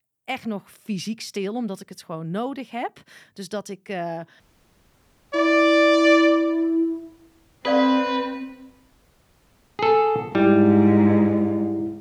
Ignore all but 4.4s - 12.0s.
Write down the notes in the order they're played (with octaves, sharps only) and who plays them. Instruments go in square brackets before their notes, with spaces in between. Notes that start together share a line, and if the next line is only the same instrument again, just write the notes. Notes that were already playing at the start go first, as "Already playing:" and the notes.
[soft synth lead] E4 [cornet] D5
[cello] C4 [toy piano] A4 D5 F5 [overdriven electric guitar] B4
[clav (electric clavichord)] G#4 A4
[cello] G#2 [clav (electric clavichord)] G3 [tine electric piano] E4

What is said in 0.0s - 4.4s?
echt nog fysiek stil, omdat ik het gewoon nodig heb. Dus dat ik uh,